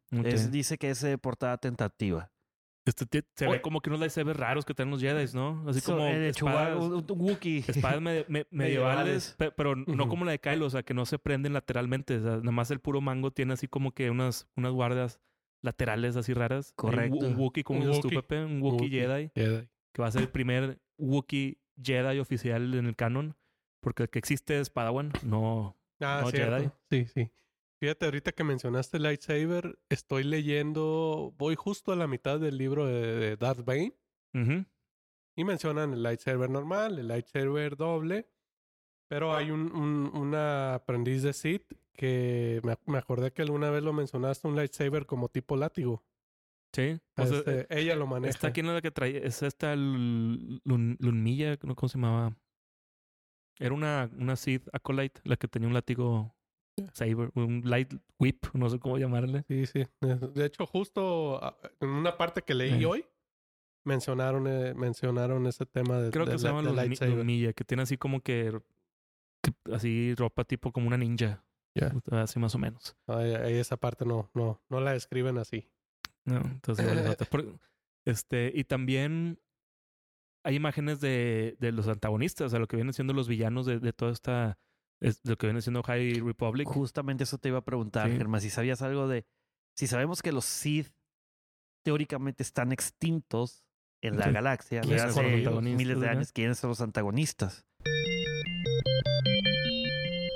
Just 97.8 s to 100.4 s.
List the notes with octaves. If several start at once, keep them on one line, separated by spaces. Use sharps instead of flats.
D3 A#4
F3
D3
F3
C3 A#4
C3 C5
C3 D5
G3 C5
D3 C5
A#3
D3
F3